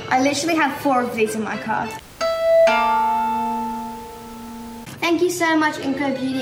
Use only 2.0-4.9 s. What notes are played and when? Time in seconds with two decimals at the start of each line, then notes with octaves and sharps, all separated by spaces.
2.21 E5
2.67 A#3 A4